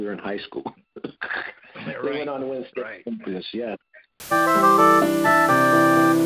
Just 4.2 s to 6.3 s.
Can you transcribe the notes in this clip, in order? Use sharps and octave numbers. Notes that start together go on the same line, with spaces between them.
E3 D5 G5
C5 E5
G3
G4 C5
E3 A4 D5
D4
E3 E5 A5
C3 D5 G5
E3
E3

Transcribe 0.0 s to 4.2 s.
we were in high school. They Right. went on to win state Right. championships, yeah.